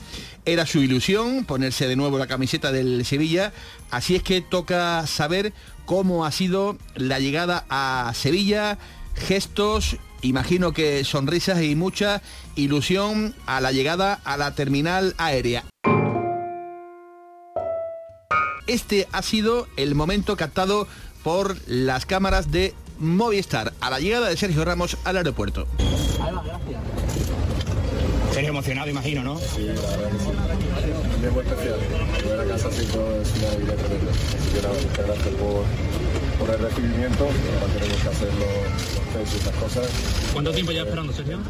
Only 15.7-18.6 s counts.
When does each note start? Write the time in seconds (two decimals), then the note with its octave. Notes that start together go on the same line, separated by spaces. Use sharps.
15.84 G#1 A#2 G#3 A4 C6 D7
16.15 F4
17.56 E5
18.31 D#6 F6 F#6 C#7 D7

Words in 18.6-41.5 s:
Este ha sido el momento captado por las cámaras de Movistar a la llegada de Sergio Ramos al aeropuerto. Sería emocionado, imagino, ¿no? Sí, la verdad Es una tremenda. Así que nada, muchas gracias por, por el recibimiento. Ahora tenemos que hacer los, los test y esas cosas. ¿Cuánto tiempo ya esperando, Sergio?